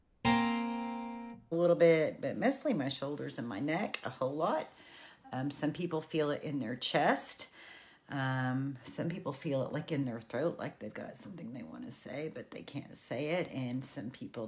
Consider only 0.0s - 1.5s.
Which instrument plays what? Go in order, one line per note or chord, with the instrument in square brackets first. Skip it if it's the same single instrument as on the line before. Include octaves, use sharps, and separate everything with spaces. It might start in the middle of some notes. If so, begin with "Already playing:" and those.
[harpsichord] A#3 C4 G#5 A#5 C6